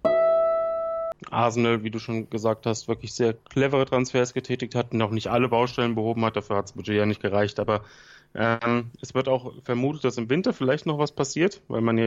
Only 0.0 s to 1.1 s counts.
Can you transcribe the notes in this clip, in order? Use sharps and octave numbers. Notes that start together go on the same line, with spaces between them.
E5